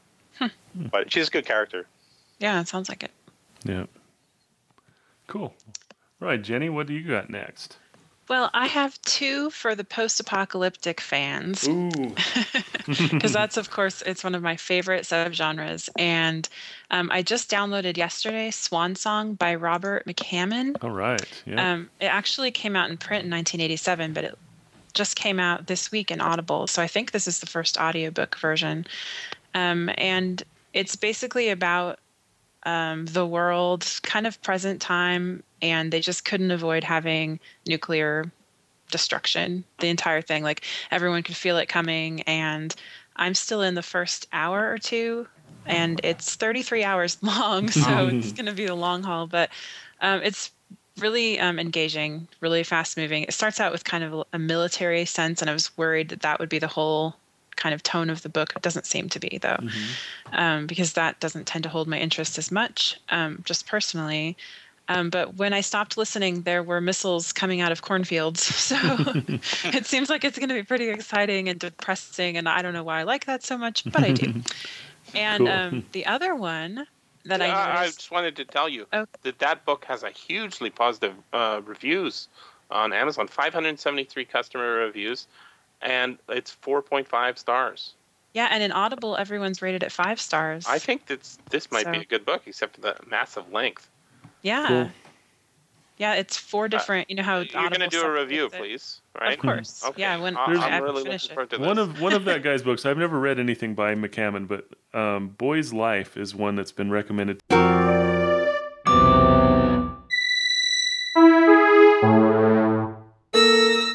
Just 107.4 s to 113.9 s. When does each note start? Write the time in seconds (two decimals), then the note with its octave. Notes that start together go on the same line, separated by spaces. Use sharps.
107.50 F2 C4 F4 F#4 A#4 D5
108.87 B1 E2 C3 F#3 B3 D6
110.10 B6
111.15 E4
111.47 G#4
112.02 A2
113.34 A#3 A4 E6 A#6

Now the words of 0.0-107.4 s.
Hmm. But she's a good character. yeah, it sounds like it. Yeah. Cool. Right, Jenny, what do you got next? Well, I have two for the post-apocalyptic fans. Because that's of course it's one of my favorite subgenres and um, i just downloaded yesterday swan song by robert mccammon All right. Yeah. um, it actually came out in print in 1987 but it just came out this week in audible so i think this is the first audiobook version um, and it's basically about um, the world kind of present time and they just couldn't avoid having nuclear destruction the entire thing like everyone could feel it coming and i'm still in the first hour or two and it's 33 hours long so it's going to be a long haul but um, it's really um, engaging, really fast moving. It starts out with kind of a military sense, and I was worried that that would be the whole kind of tone of the book. It doesn't seem to be, though, um, because that doesn't tend to hold my interest as much, um, just personally. Um, but when I stopped listening, there were missiles coming out of cornfields. So it seems like it's going to be pretty exciting and depressing. And I don't know why I like that so much, but I do. And Cool. um, the other one that Yeah, I I, just wanted to tell you Oh. that that book has a hugely positive uh, reviews on Amazon. 573 customer reviews, and it's 4.5 stars. yeah, and in Audible, everyone's rated at five stars. I think that's this might be a good book, except for the massive length. yeah, Cool. yeah, it's four different. you know how You're going to do a review, it? please, right? Of course, Okay. yeah. When I- There's- I'm really finish looking it. forward to this. One of one of that guy's books. I've never read anything by McCammon, but um, Boy's Life is one that's been recommended